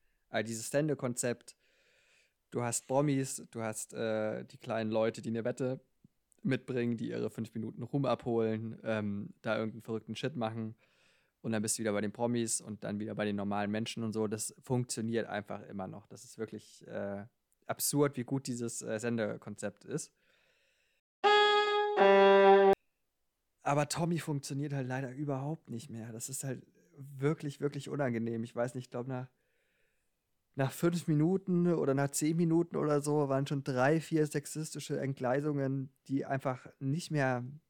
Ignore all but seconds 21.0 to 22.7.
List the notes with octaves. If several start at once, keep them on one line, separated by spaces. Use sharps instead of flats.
G#4
G3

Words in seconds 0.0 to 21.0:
Also, dieses Stände-Konzept, du hast Promis, du hast äh, die kleinen Leute, die eine Wette mitbringen, die ihre fünf Minuten Ruhm abholen, ähm, da irgendeinen verrückten Shit machen und dann bist du wieder bei den Promis und dann wieder bei den normalen Menschen und so. Das funktioniert einfach immer noch. Das ist wirklich äh, absurd, wie gut dieses äh, Sendekonzept ist.